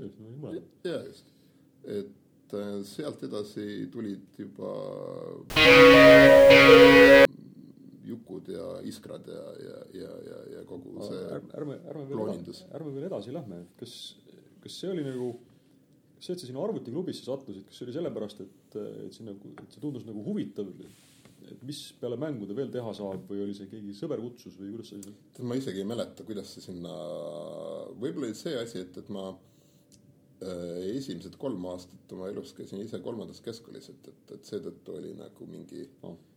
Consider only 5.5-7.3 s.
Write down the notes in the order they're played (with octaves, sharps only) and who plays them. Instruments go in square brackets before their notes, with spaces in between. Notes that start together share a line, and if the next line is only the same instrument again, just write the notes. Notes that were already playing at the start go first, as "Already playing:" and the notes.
[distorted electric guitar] D#3
[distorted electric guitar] C#3 [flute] B4
[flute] D#5
C#5
[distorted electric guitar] C#3 [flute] B4
[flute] A#4
B4
C#5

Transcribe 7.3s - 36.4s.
Jukud ja Iskrad ja, ja, ja, ja, ja kogu see ärme, ärme, ärme veel ärme veel edasi lähme, kas, kas see oli nagu, see, et sa sinna arvutiklubisse sattusid, kas see oli sellepärast, et, et see nagu, et see tundus nagu huvitav, et mis peale mängude veel teha saab või oli see keegi sõber kutsus või kuidas sa siis tead, ma isegi ei mäleta, kuidas see sinna, võib-olla oli see asi, et, et ma äh, esimesed kolm aastat oma elus käisin ise kolmandas keskkoolis, et, et, et seetõttu oli nagu mingi oh,,